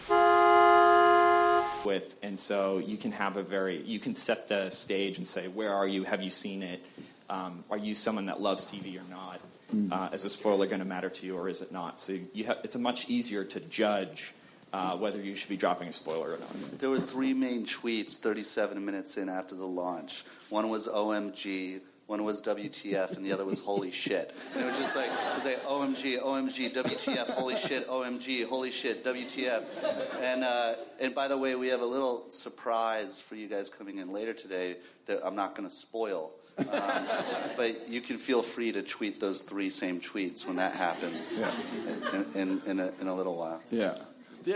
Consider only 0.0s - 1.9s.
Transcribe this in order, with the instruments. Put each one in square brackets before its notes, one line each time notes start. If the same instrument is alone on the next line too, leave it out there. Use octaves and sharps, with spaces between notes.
[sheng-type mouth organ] F4 G#4